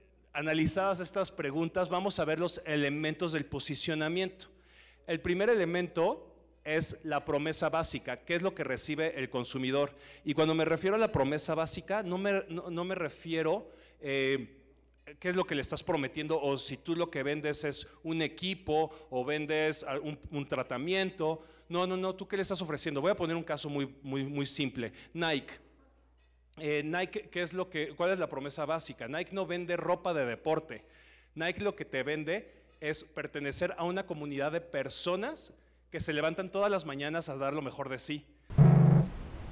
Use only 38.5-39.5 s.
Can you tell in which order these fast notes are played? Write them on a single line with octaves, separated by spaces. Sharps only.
C#3 E3 F#3